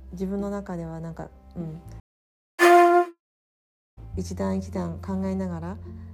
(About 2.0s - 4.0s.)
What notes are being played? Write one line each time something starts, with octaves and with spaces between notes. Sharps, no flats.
F4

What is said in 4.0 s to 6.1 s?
一段一段考えながら